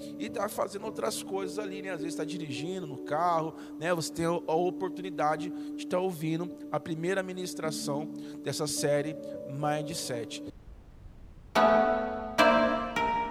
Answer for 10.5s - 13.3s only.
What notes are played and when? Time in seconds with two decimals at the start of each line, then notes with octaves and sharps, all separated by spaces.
11.55 A3 B3 C#4 C#5
12.38 A#3 E4 C5 D5
12.96 A#4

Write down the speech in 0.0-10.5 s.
e estar tá fazendo outras coisas ali, né? Às vezes está dirigindo no carro, né? Você tem a oportunidade de estar tá ouvindo a primeira ministração dessa série Mindset.